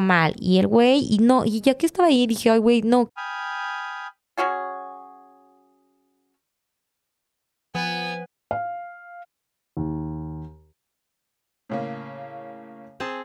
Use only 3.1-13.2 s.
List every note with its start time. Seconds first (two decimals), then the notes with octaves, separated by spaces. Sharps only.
3.17 G5 G#5 B5 D#6 F6
4.38 F#3 C#4 F#4 G#4
7.75 F3 B3 G#5
8.51 F5
9.77 D#2
11.69 A2 C#3 A#3
13.00 C4 G#4 A5